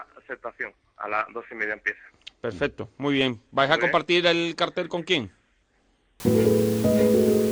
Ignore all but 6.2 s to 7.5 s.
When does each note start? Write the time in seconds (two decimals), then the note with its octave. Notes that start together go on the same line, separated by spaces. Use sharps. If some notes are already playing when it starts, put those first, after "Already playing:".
6.25 A2 F#3 B4
6.35 A4
6.44 G#4 B4
6.84 A2 G#3 B4 D#5
6.99 G#4 B4
7.14 F#4 A4
7.28 G#4 B4